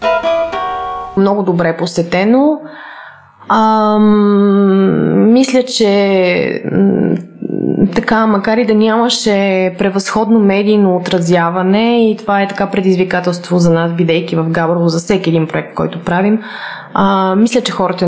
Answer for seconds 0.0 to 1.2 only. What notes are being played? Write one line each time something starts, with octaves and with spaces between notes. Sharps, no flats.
A#4 B4 E5 F5
E4 D5 D#6
G4 A#4 C#5 F#5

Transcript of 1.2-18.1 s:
много добре посетено. Ам, мисля, че така, макар и да нямаше превъзходно медийно отразяване и това е така предизвикателство за нас, бидейки в Габрово за всеки един проект, който правим, а, мисля, че хората